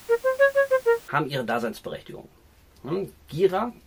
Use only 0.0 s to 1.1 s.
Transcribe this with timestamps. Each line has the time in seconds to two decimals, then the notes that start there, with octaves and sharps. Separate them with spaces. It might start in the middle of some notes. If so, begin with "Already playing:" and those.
0.09 A#4
0.24 C5
0.39 C#5
0.55 C#5
0.70 C5
0.85 A#4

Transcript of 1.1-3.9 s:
haben ihre Daseinsberechtigung. Hm, Gira,